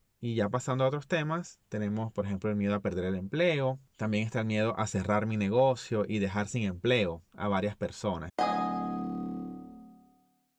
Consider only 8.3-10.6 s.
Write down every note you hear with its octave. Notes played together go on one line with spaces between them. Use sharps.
D1 D#5 F#5 G#5 D#6